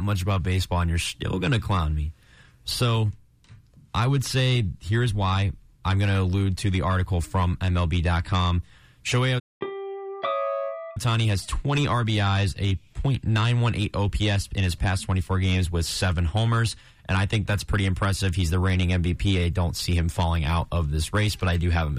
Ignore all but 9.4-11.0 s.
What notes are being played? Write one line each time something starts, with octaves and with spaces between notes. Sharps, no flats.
G4
C#5 E5 D6 D#6